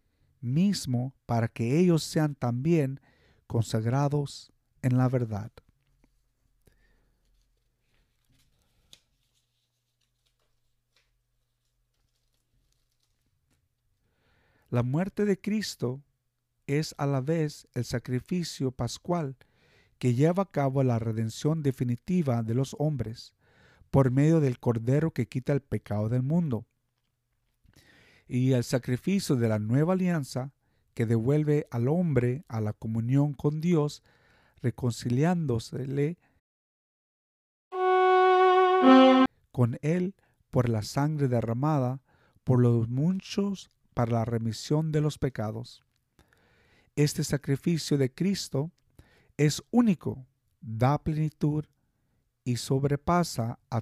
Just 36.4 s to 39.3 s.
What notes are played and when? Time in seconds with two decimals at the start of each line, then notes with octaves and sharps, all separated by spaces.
37.76 F#4
38.84 C4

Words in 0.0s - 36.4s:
mismo para que ellos sean también consagrados en la verdad. La muerte de Cristo es a la vez el sacrificio pascual que lleva a cabo la redención definitiva de los hombres por medio del Cordero que quita el pecado del mundo. Y el sacrificio de la nueva alianza que devuelve al hombre a la comunión con Dios, reconciliándosele